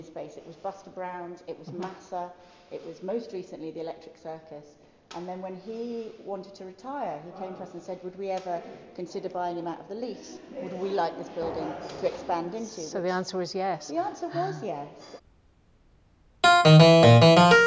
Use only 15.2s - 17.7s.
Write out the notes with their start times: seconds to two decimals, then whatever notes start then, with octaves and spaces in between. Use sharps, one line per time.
16.44 F4
16.65 D#3
16.80 E3
17.03 A#2
17.22 E3
17.37 F3
17.51 A#4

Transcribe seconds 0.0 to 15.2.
this space. It was Buster Brown's, it was mm-hmm. Massa, it was most recently the Electric Circus. And then when he wanted to retire, he came to us and said, would we ever consider buying him out of the lease? Would we like this building to expand into? So the answer was yes. The answer was yes.